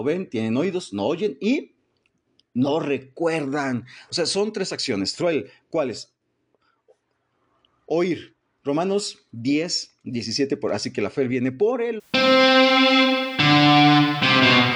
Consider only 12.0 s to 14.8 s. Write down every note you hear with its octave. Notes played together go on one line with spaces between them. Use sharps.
C4
D3
C3
B2